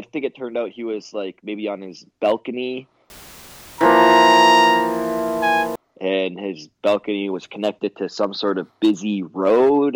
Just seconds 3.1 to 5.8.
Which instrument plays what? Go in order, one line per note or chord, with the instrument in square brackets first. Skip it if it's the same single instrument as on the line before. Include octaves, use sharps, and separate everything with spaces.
[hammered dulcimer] E3 F3 A#3 [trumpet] A#5
[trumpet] G#5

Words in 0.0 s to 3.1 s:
think it turned out he was like maybe on his balcony,